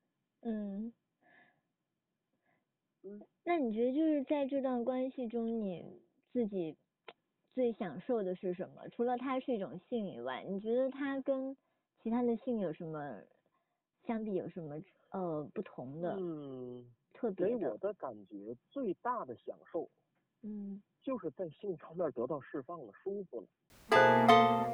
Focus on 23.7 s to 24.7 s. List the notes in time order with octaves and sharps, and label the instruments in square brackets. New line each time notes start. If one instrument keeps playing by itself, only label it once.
[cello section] B2 A#3 [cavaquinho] E4 G#4 A5 [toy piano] A4 C5
[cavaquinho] A4 C6 D#6 [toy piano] F5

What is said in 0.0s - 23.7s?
嗯。嗯，那你觉得就是在这段关系中，你自己最享受的是什么？除了它是一种性以外，你觉得它跟其他的性有什么相比有什么呃不同的、嗯，特别给我？的感觉最大的享受嗯就是在性方面得到释放了，舒服了。